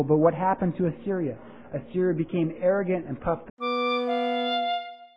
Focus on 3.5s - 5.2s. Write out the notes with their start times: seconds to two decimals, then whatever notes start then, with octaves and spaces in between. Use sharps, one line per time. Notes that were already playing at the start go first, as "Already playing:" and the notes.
3.61 B3 D6
4.07 F5